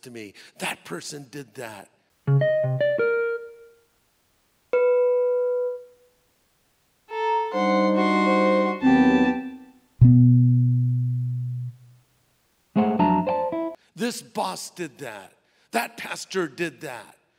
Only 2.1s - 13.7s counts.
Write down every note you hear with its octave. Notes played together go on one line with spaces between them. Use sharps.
C#3
D#5
C3
D5
A#4
B4
A4 A#5
G3 D4 D#4 C5 F#5 C6
F#4 C6
C5
D#2 F#3 B3 C4 G4 A5
B2 B3
G#3 A3 G#4 C5 F#5
F2 F#3 D4 E5 A5 A#5
C5 D5 G5 A5
E4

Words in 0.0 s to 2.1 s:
to me, that person did that,